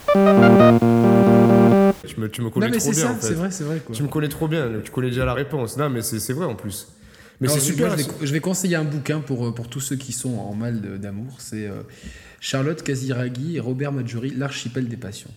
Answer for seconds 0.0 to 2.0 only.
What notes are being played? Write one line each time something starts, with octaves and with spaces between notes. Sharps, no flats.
D5
G3
D#5
A#2
F5
A#2 D#5
A#2
G3
A#2
G3
G3